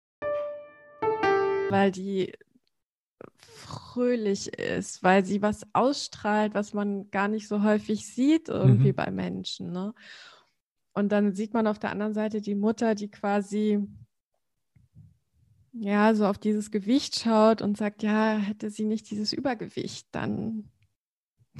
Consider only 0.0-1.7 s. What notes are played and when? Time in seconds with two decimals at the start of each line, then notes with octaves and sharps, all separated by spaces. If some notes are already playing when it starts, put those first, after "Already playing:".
0.22 D5
1.02 A4
1.23 G4